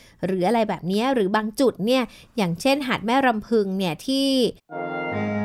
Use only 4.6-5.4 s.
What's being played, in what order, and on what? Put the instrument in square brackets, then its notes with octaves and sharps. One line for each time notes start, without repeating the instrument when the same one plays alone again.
[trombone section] F2 D#3 [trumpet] F5
[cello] G#2 G#3